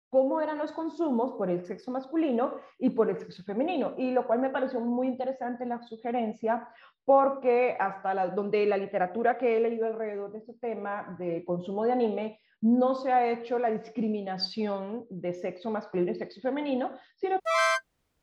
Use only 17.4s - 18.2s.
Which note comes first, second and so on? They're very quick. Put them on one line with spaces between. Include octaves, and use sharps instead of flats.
E5 D6 C6 G6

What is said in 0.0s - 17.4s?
cómo eran los consumos por el sexo masculino y por el sexo femenino, y lo cual me pareció muy interesante la sugerencia, porque hasta la, donde la literatura que he leído alrededor de este tema de consumo de anime, no se ha hecho la discriminación de sexo masculino y sexo femenino, sino